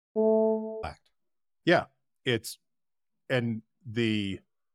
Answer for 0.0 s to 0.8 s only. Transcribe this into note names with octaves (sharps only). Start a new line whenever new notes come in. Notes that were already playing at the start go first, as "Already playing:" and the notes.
A3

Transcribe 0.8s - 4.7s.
act. Yeah, it's and the